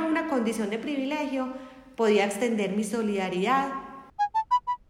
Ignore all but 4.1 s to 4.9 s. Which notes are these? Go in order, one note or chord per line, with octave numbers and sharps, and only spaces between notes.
G#5
A5
B5
B5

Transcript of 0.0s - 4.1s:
o una condición de privilegio, podía extender mi solidaridad